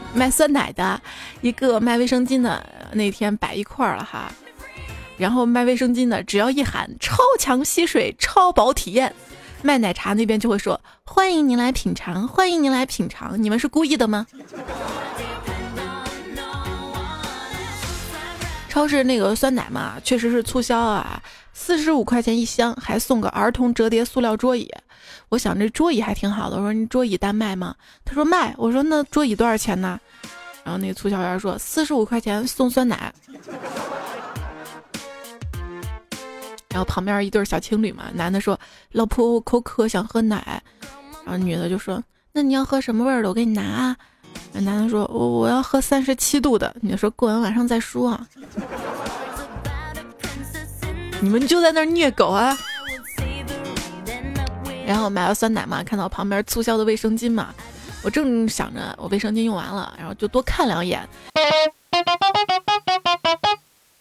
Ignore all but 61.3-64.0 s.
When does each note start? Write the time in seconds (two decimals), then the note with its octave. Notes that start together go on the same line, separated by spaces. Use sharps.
61.36 D#4
61.44 D4
61.51 D#4
61.93 F4
62.07 F4
62.22 G4
62.35 G#4
62.49 F#4
62.68 G#4
62.88 F#4
63.06 F4
63.25 E4
63.45 G#4